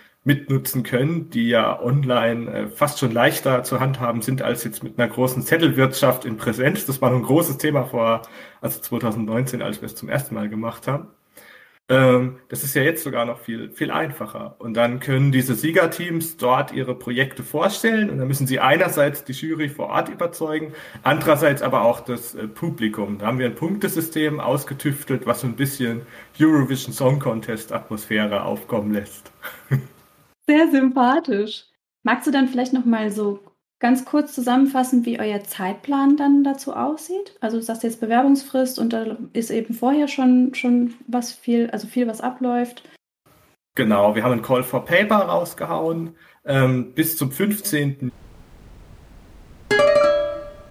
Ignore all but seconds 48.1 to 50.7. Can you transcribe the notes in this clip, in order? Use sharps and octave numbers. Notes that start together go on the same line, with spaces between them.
G#4
D5
D#5
D5
E4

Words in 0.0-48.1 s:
mitnutzen können, die ja online äh, fast schon leichter zu handhaben sind als jetzt mit einer großen Zettelwirtschaft in Präsenz. Das war ein großes Thema vor, also 2019, als wir es zum ersten Mal gemacht haben. Ähm, das ist ja jetzt sogar noch viel, viel einfacher. Und dann können diese Siegerteams dort ihre Projekte vorstellen und dann müssen sie einerseits die Jury vor Ort überzeugen, andererseits aber auch das äh, Publikum. Da haben wir ein Punktesystem ausgetüftelt, was so ein bisschen Eurovision Song Contest Atmosphäre aufkommen lässt. Sehr sympathisch. Magst du dann vielleicht noch mal so ganz kurz zusammenfassen, wie euer Zeitplan dann dazu aussieht? Also du sagst jetzt Bewerbungsfrist und da ist eben vorher schon, schon was viel, also viel, was abläuft. Genau, wir haben ein Call for Paper rausgehauen. Ähm, bis zum 15.